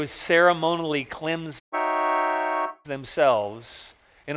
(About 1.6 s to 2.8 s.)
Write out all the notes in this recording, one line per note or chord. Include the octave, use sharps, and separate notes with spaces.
D#4 F#4 C#5 E5 G5 C#6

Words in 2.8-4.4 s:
themselves in